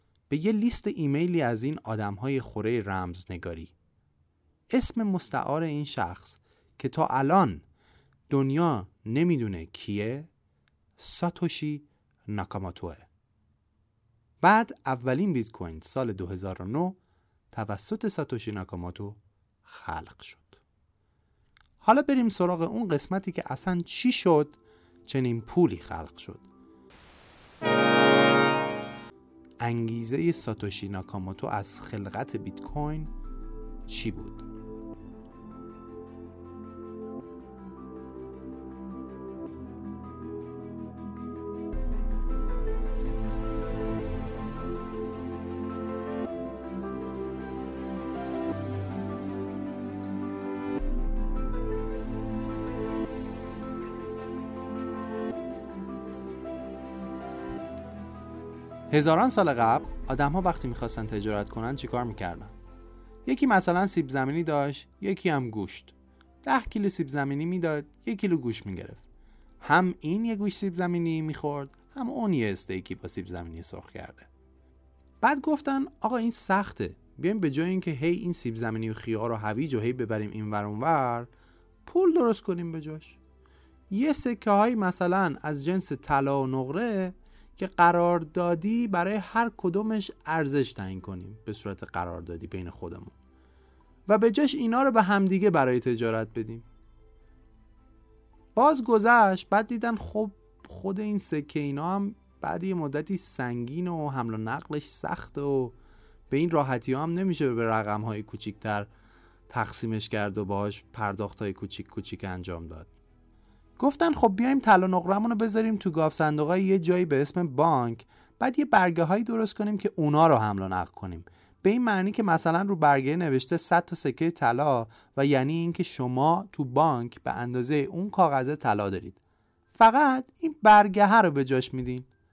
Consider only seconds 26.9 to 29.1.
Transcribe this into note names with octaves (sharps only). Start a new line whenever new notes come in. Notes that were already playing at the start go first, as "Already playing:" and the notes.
A#2 C#3 G#3 C#4 D#4 A#4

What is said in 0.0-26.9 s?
به یه لیست ایمیلی از این آدم های خوره رمزنگاری. اسم مستعار این شخص که تا الان دنیا نمی‌دونه کیه ساتوشی ناکاماتوه. بعد اولین بیت کوین سال 2009 توسط ساتوشی ناکاماتو خلق شد. حالا بریم سراغ اون قسمتی که اصلا چی شد؟ چنین پولی خلق شد.